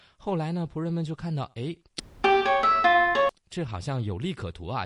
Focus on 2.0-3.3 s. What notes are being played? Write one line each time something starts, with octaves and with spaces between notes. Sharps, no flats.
G4
C#5
E5
F4
C#5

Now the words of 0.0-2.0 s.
后来呢，仆人们就看到，哎。